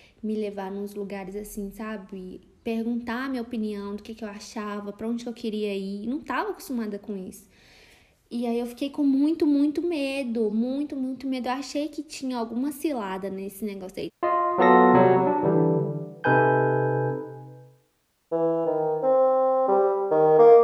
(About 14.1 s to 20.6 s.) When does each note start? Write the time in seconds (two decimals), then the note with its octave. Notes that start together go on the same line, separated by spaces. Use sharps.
14.23 F4 D#5
14.58 F#3 B3 F4 A4 A#6
14.93 C3 F#3 G3
15.27 D4
15.43 D3 E3 G3
16.24 C3 D#4 A4 B4 G#5 G6
18.32 E3
18.66 D#3
19.03 C4
19.68 G3
20.11 D#3
20.38 A#3